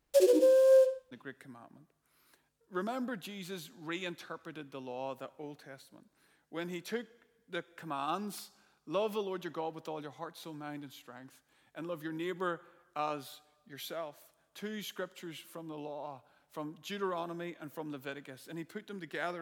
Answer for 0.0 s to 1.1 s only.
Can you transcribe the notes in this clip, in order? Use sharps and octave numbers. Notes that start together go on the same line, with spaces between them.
C#5
F#4
B4
D#4
C5